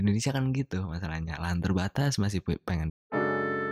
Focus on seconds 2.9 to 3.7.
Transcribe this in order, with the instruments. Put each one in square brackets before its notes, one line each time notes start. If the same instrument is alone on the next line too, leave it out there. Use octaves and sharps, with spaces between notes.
[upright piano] F#2 C#3 G#3 D4 F#4 [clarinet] A4